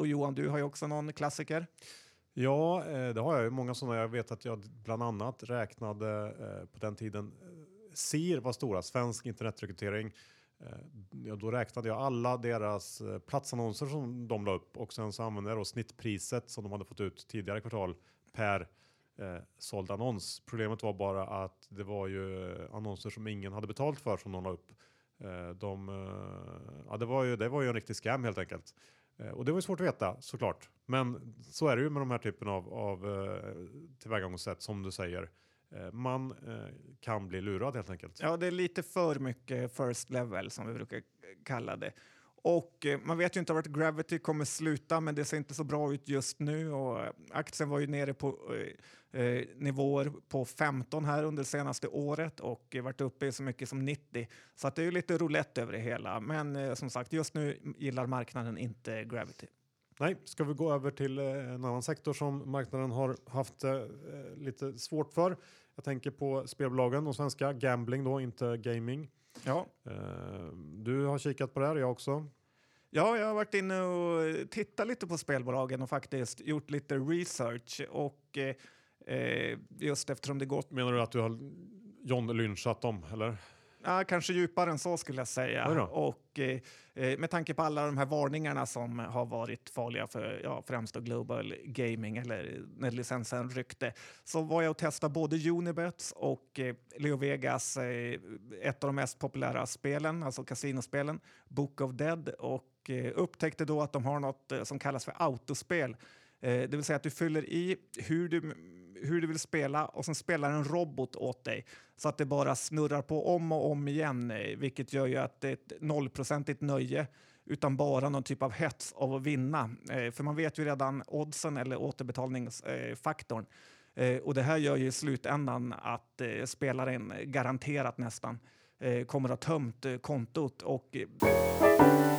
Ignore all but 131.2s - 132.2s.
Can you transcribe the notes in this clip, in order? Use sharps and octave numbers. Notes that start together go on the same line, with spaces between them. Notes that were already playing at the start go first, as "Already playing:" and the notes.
E1 C#5 C#7
E4 G#4 D5 E5
D3 C#4 D4 G4 B4